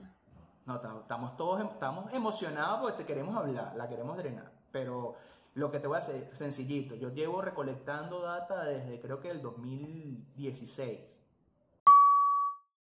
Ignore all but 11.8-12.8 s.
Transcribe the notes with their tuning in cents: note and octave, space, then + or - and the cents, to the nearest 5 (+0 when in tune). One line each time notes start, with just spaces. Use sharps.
C#6 +45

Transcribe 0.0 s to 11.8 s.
dale. No, ta- estamos todos em- estamos emocionados porque te queremos hablar, la queremos drenar. Pero lo que te voy a hacer, sencillito. Yo llevo recolectando data desde creo que el 2016